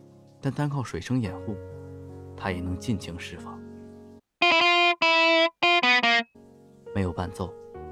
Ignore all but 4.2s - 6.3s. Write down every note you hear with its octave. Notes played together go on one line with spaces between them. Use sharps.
F4
E4
F4
E4
F4
B3
A#3